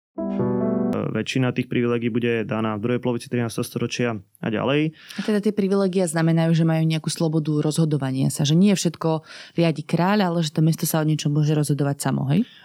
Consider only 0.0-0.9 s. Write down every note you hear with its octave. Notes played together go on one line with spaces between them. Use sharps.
G3 B3 E4
B2
A3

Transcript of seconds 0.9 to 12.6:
väčšina tých privilegií bude daná v druhej polovici 13. storočia a ďalej. A teda tie privilegia znamenajú, že majú nejakú slobodu rozhodovania sa, že nie všetko riadi kráľ, ale že to mesto sa o niečom môže rozhodovať samo, hej?